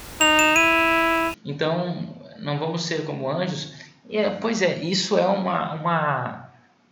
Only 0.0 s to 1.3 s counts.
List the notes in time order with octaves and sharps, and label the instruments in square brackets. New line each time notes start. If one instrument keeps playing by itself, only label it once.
[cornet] D#4 [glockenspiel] F7
[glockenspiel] E7
[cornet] E4 [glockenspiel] D#7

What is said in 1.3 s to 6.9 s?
Então, não vamos ser como anjos. E é, pois é, isso é uma, uma